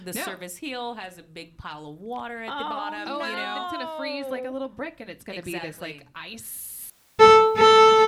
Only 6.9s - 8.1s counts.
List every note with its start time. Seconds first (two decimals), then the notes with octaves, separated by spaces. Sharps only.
7.20 A4
7.57 A4